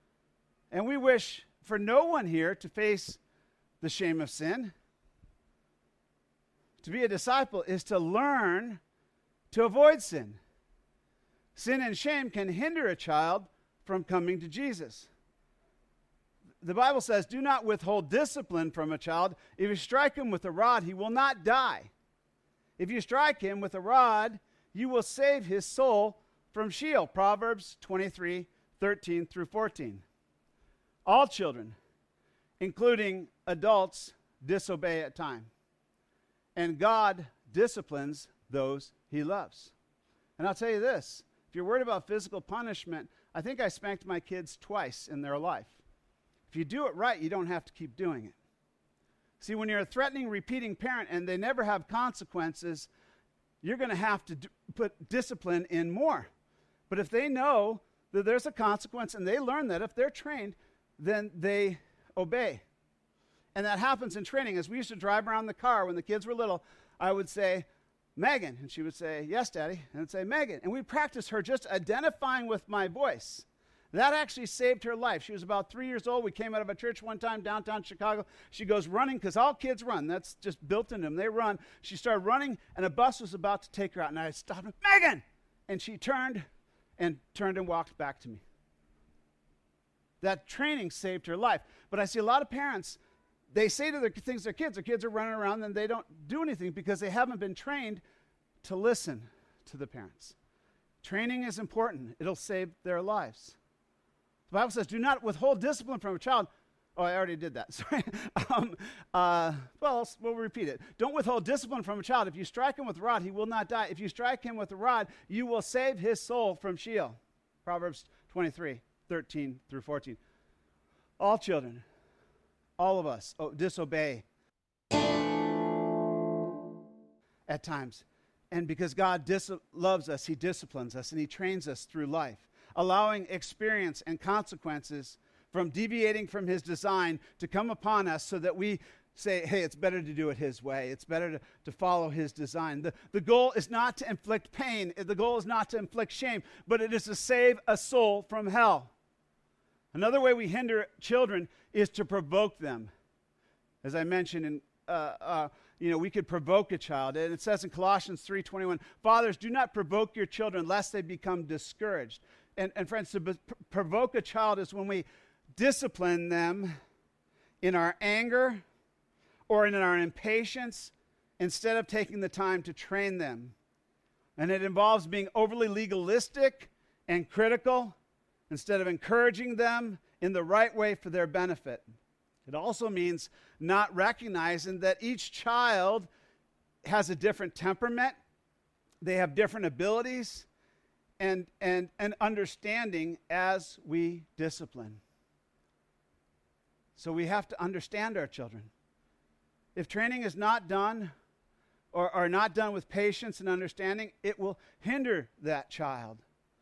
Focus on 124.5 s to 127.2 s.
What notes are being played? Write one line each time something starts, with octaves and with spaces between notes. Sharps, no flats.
E3 F3 A3 D4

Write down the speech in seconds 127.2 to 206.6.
at times. And because God dis- loves us, he disciplines us and he trains us through life, allowing experience and consequences from deviating from his design to come upon us so that we say, hey, it's better to do it his way. It's better to, to follow his design. The, the goal is not to inflict pain, the goal is not to inflict shame, but it is to save a soul from hell. Another way we hinder children is to provoke them. As I mentioned in uh, uh, you know, we could provoke a child. And it says in Colossians 3.21, Fathers, do not provoke your children lest they become discouraged. And, and friends, to provoke a child is when we discipline them in our anger or in our impatience instead of taking the time to train them. And it involves being overly legalistic and critical instead of encouraging them in the right way for their benefit. It also means not recognizing that each child has a different temperament, they have different abilities, and, and, and understanding as we discipline. So we have to understand our children. If training is not done or, or not done with patience and understanding, it will hinder that child.